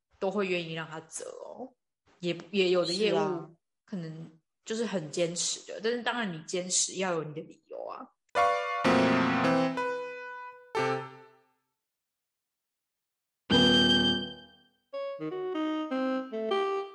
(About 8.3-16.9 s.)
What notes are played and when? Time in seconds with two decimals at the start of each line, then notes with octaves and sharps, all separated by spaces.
8.35 B4 D5 F5 C#6
8.84 F#2 B2 F3 A3 A#3 C4
9.44 E3 C4
9.77 B4
10.75 C3 G4 A4
13.51 D#1 B3 G6
14.93 C#5
15.20 D#3
15.31 F#4
15.54 D#4
15.91 C4
16.32 A3
16.51 G4